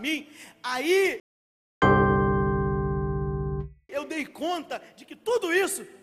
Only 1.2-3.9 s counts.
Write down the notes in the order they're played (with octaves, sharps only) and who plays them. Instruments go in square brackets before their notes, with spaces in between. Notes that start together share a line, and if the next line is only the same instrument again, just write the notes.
[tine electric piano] G1 C2 D3 G4 C6 G6